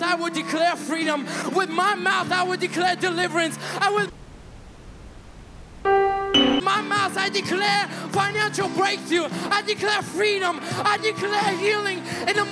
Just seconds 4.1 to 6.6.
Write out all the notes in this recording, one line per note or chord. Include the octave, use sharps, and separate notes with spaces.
G4
B3 C#4 F#7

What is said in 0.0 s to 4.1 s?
I will declare freedom. With my mouth, I will declare deliverance. And with